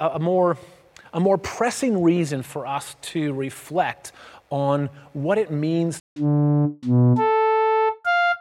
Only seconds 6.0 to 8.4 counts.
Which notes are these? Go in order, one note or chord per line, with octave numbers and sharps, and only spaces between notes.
D3
B2
A4
F5